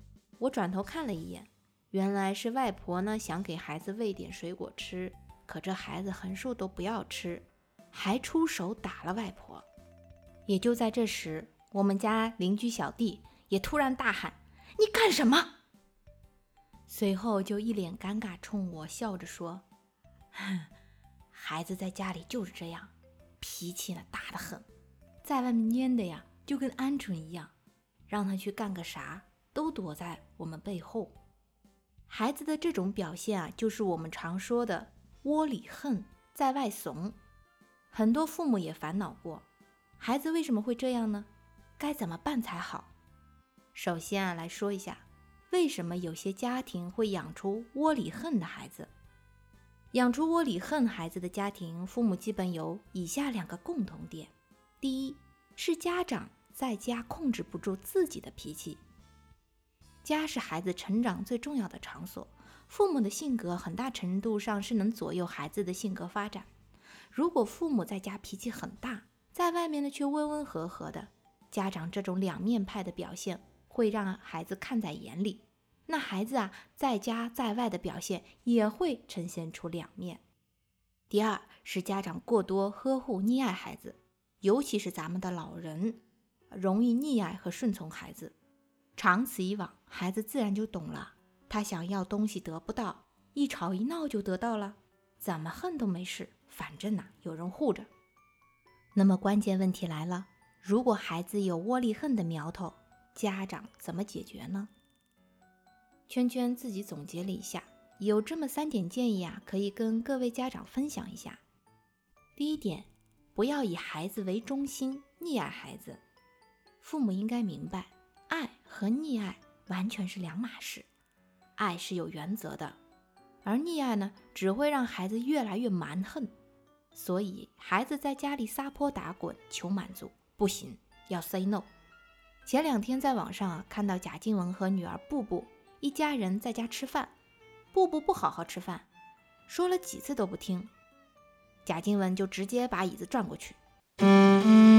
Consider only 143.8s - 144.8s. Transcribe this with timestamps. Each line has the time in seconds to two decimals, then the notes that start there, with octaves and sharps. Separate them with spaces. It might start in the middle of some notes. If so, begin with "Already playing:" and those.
144.01 G3
144.45 A3